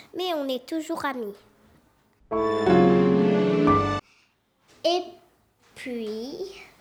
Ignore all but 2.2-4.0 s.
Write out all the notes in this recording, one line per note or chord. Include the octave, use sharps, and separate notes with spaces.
G#2 A3 E4 C#6 A6
D#2 C#3 F#3 C4 F4 F#4 G#4
E3 A3 D4
G1 F#5 A5 D6 B6